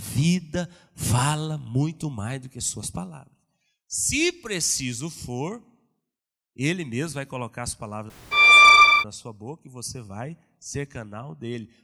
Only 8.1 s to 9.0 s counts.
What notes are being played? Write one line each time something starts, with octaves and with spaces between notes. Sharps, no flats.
D6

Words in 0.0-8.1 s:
vida fala muito mais do que suas palavras. Se preciso for, ele mesmo vai colocar as palavras